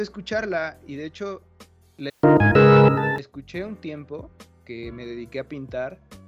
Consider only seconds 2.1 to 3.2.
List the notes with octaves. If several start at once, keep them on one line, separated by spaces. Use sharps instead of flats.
D3 D#4 F4 A#4
G#2 G#5
C#3 G#3 G#4 A#4 B4 E6
A5